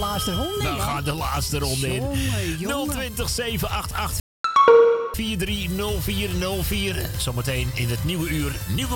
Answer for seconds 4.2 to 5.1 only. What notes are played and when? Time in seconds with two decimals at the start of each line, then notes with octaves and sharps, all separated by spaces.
4.44 E6
4.56 C#6
4.68 A#4